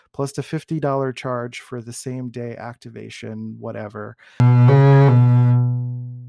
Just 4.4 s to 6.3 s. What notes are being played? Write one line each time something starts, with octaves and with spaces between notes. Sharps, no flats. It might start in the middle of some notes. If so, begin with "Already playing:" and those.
Already playing: B2
C#3
B2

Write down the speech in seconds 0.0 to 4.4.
plus the $50 charge for the same day activation, whatever.